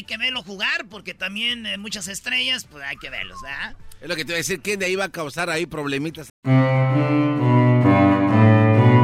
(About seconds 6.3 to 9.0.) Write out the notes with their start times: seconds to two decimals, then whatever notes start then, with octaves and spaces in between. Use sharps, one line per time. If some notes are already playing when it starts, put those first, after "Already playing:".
6.46 C3
6.91 D3
7.37 B2
7.82 G2
8.28 A2
8.73 B2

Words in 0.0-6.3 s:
que verlo jugar porque también eh, muchas estrellas, pues hay que verlos, ¿verdad? Es lo que te iba a decir. ¿Quién de ahí va a causar ahí problemitas